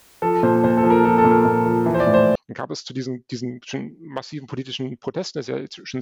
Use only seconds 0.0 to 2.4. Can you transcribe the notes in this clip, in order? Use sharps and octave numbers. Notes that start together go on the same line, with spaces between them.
F3 A4
A#2 C5
A#2 C5
A4
F3
A#4
F3 A4
A4
A#2
A#4
A#2
F3
E3
C5
D5
A2
C5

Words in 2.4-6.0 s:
Dann gab es zu diesen, diesen schon massiven politischen Protesten, das ist ja jetzt schon